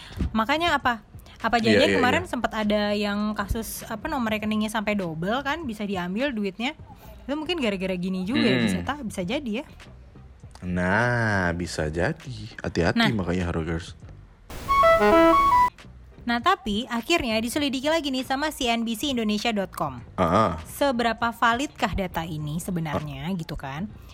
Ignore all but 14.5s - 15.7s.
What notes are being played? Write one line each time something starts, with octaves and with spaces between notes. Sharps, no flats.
C#6
E5
G#3
E4
C#6
B5